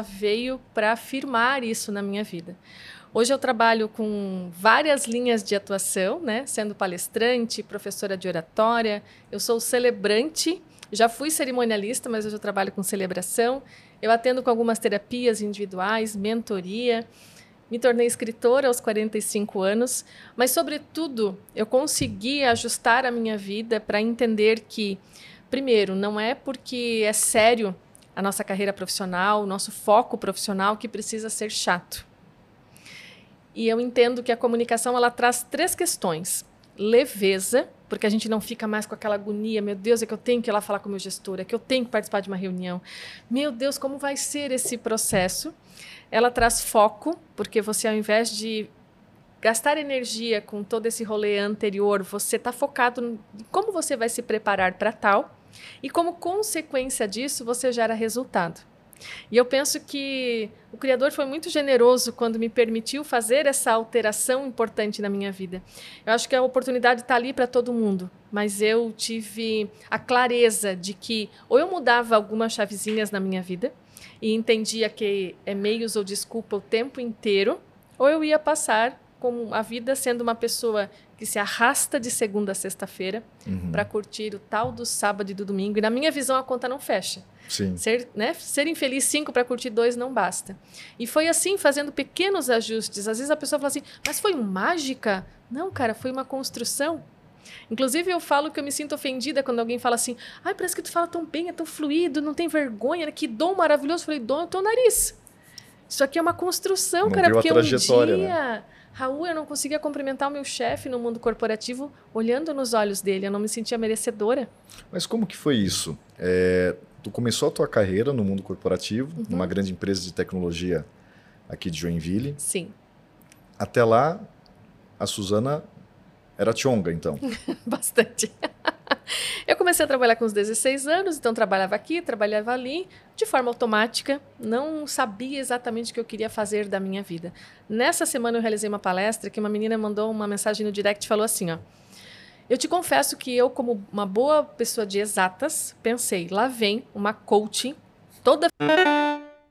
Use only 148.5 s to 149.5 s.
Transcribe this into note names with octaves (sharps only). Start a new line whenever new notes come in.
D3
D#4
F#4
D4